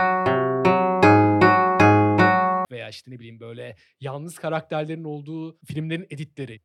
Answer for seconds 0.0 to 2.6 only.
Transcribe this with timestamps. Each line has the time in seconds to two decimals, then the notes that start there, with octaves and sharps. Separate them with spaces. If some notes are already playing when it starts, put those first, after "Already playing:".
Already playing: F#3 F#4
0.26 C3
0.65 F#3
1.03 G#2 G#4
1.41 F#3 F#4
1.79 G#2 G#4
2.18 F#3 F#4